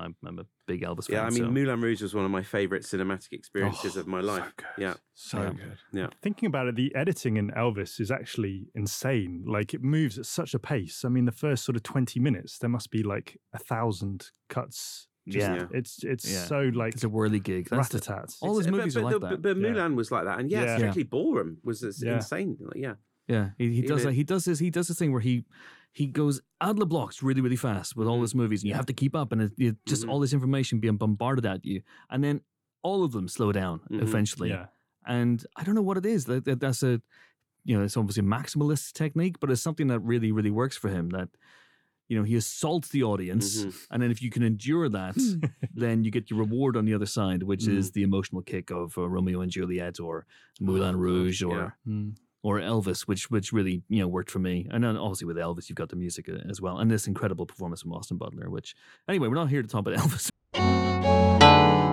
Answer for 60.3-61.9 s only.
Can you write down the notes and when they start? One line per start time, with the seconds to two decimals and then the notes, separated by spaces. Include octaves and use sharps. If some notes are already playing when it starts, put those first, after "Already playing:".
60.54 F#2 A3 C4 F#4
61.02 F2 F#3 A3 C#5 G#5
61.41 D3 D#4 G#4 B4